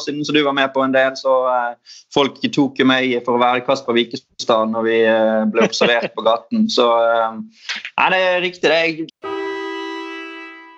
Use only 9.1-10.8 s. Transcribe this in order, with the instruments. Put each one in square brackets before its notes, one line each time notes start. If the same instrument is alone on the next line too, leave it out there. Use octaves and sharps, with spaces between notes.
[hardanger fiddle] E4 [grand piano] G4 D#6